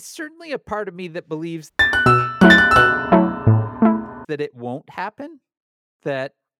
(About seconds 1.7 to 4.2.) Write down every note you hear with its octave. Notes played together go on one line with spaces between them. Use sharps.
A6
F#6
B2 E6
F#3 A3 E4 F#6
A6
F#6
E6
B2 F#6
F#3 A3 E4
A2
A3 E4